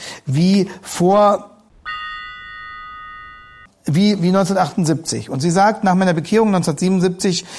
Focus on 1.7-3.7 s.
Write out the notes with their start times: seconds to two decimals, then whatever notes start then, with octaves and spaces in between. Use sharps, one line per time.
1.86 D#6 F#6 A#6 B6 F7